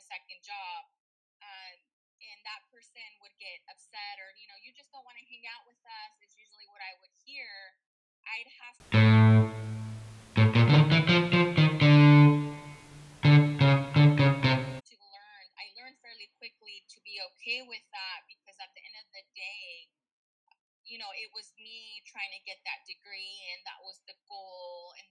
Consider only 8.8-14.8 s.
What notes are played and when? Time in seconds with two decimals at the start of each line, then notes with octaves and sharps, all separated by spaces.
8.94 A2
10.37 A2
10.55 A#2
10.69 D3
10.73 D#3
10.92 E3
11.09 F3
11.33 F3
11.58 D#3
11.81 D3
13.25 D3
13.61 C#3
13.96 D3
14.19 C#3
14.44 C3